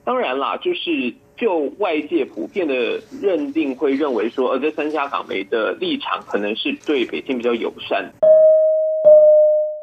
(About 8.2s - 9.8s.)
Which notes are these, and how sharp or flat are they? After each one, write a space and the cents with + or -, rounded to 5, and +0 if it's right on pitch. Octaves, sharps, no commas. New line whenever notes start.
D#5 +15
D#5 -35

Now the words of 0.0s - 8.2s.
当然啦，就是就外界普遍的认定，会认为说，呃，这三家港媒的立场可能是对北京比较友善。